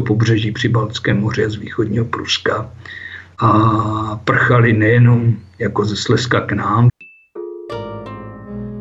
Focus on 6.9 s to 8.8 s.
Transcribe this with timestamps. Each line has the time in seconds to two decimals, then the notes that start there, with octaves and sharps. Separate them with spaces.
7.01 E7
7.35 F4 G#4 A4
7.70 A1 G#2 A#4 D5
8.06 C4
8.45 B1 G#3